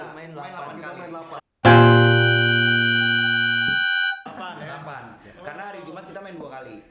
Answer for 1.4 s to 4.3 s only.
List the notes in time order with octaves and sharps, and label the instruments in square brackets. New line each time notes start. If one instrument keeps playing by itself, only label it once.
[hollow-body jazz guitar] A#2 G4 C5 [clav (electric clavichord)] C4 F4 G#5 [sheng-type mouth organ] G5 F#6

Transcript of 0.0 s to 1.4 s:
kita main main 8 delapan. kali. main delapan.